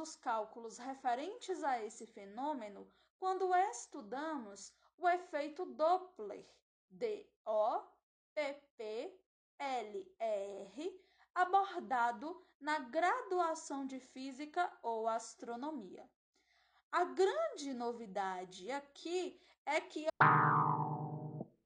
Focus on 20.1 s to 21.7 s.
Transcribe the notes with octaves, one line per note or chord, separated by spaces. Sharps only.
B2 D3 D#3 G3 G#3